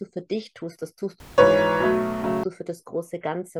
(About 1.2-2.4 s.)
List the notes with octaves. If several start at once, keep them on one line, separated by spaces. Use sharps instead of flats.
G#1 G#2 E3 B4 C#5
B1 B2 F#3 A3
C#3 F#3 A3